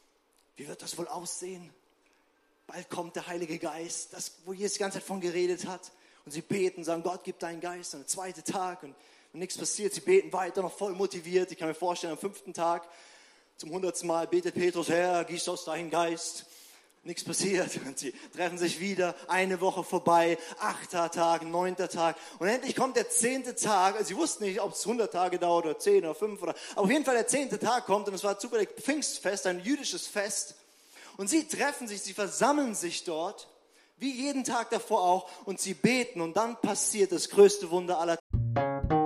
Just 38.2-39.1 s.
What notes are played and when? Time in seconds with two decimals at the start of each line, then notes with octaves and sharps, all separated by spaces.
38.33 A#2
38.56 C#3
38.83 C#3
38.90 D#3